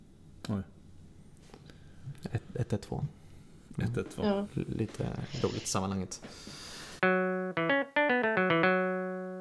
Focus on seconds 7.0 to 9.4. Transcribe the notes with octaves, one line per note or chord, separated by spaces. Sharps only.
F#3
E3
C#4
D4
B3
A3
F#3
E3
F#3